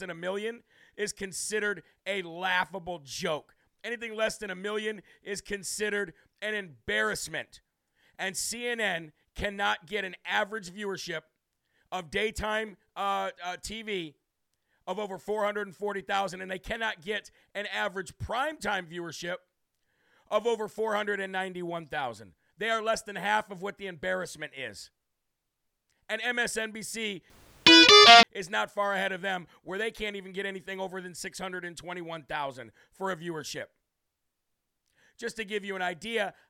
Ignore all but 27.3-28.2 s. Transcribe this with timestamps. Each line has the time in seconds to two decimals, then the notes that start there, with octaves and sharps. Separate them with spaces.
27.67 E4 B4
27.89 G#4 D5
28.07 A#3 F5